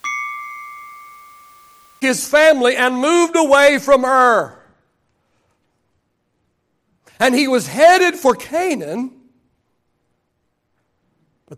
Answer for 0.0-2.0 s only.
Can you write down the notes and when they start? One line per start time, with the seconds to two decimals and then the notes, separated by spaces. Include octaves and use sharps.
0.04 D6 C7 C#7